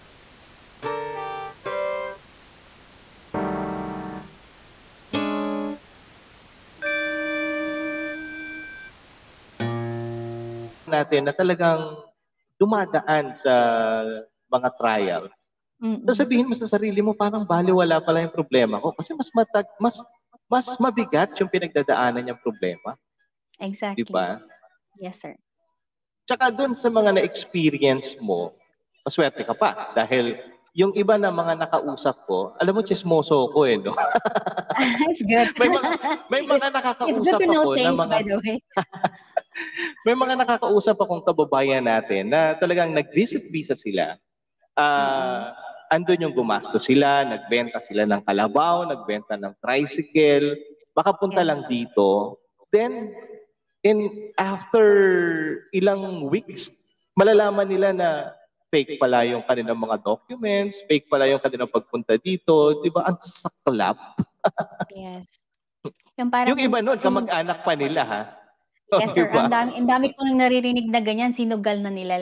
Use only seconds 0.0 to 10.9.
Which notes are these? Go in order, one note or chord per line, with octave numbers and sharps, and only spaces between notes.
D3 A4 A#4
G4
G3 B4 C5
C2 D#3 F#3 G3 A3
G#3 C#4 D4 C#5
D#4 D5 G6 D7
A#2